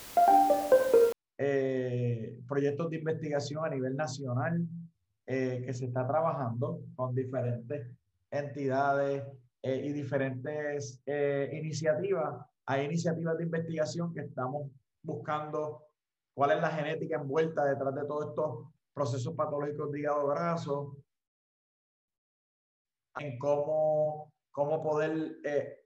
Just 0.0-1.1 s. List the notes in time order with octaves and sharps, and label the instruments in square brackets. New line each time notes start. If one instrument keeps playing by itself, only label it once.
[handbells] F5
D4 G4 G5
D5
C5
A#4